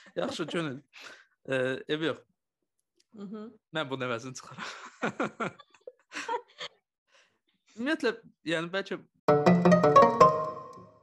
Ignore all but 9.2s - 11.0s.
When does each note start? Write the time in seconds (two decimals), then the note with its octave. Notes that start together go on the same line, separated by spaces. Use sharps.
9.29 D3
9.47 F3 E5
9.65 F3
9.72 D#5
9.84 D3
9.96 C#5
10.02 A#3
10.21 D#3 C5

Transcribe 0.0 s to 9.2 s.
Yaxşı könül. E, ev yox. Mən bu nəvəsini çıxaram. Ümumiyyətlə, yəni bəlkə